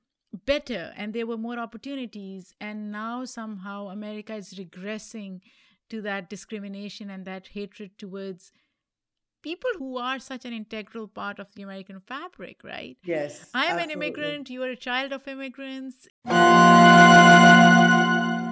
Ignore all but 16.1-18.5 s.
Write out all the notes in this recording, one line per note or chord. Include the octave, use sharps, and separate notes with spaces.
D#2 F3 F4 F#5 F#6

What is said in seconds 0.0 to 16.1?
better and there were more opportunities. And now somehow America is regressing to that discrimination and that hatred towards people who are such an integral part of the American fabric, right? Yes. I'm absolutely. an immigrant, you're a child of immigrants.